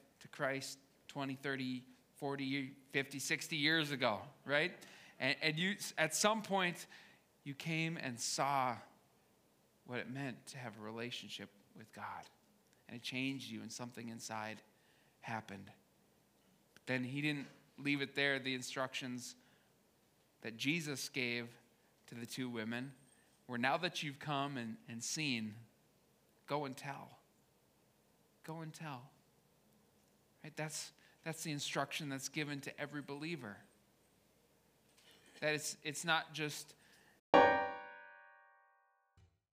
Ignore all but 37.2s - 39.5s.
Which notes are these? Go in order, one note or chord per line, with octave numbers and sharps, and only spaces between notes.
B4 C#5 D5 G5 A#5 C#6